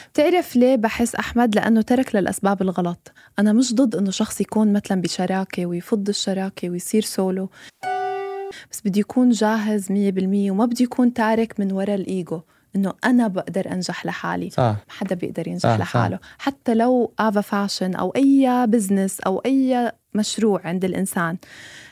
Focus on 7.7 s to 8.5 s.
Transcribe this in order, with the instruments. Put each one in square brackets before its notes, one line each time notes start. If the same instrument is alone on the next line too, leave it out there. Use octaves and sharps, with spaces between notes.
[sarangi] G4 [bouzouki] F#5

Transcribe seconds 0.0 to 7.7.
بتعرف ليه بحس أحمد؟ لأنه ترك للأسباب الغلط. أنا مش ضد أنه شخص يكون مثلا بشراكة ويفض الشراكة ويصير سولو